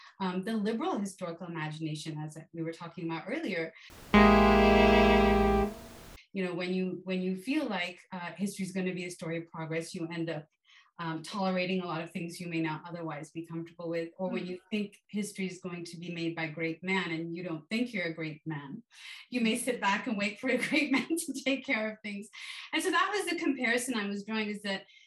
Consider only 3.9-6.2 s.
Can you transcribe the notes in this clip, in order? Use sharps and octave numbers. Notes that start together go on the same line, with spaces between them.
A1 G#3 A#3 E4 G4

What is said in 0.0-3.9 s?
um, the liberal historical imagination, as we were talking about earlier,